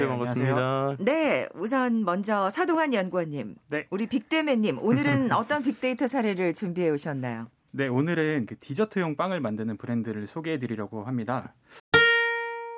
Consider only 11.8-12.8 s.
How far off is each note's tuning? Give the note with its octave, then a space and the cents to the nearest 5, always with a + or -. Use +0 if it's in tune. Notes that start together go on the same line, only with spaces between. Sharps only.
A#4 +0